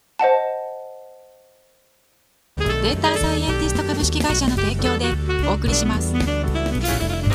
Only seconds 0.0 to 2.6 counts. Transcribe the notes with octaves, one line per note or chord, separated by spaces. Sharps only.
C5 D#5 F#5 A5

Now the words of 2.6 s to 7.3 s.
データサイエンティスト株式会社の提供でお送りします。